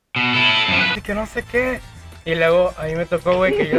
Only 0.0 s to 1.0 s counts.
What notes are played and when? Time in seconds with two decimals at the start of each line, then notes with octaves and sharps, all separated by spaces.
0.16 B2
0.34 E4 A4
0.68 F#2 F3
0.80 B4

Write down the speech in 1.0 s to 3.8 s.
y que no sé qué. Y luego a mí me tocó, güey, que yo